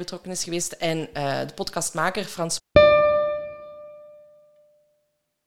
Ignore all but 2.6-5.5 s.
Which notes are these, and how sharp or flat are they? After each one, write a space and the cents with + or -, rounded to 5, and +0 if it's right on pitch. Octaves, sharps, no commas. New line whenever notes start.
D5 +25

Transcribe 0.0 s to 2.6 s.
betrokken is geweest. En eh, de podcastmaker Frans